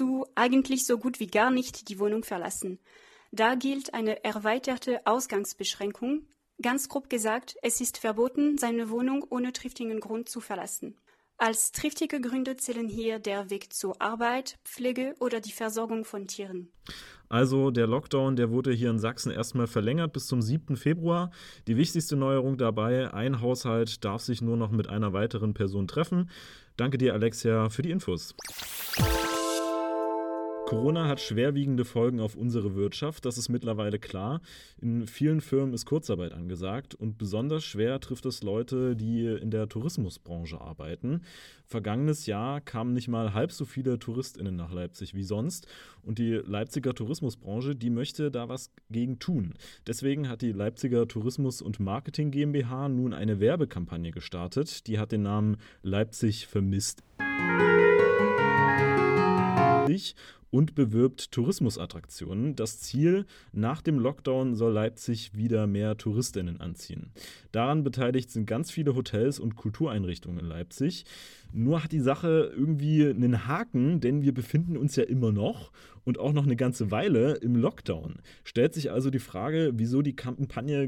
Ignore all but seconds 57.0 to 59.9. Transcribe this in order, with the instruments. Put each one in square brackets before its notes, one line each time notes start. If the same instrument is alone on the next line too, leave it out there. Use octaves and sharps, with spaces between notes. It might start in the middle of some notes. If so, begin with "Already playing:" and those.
[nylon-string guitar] C#4 [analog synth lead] G#4
[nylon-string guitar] F3
[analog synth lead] A#4
[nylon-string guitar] G#4 [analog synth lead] B4
[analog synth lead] A#4
[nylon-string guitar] A#4 [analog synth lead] B4
[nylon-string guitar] C#5
[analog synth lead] B4
[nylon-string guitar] G#3
[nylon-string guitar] C#3 [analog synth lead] A#4
[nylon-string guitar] C#3
[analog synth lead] G#4
[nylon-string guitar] C#3
[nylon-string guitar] F#4 [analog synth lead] G#4
[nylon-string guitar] F#3
B2
[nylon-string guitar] C#3 [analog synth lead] F4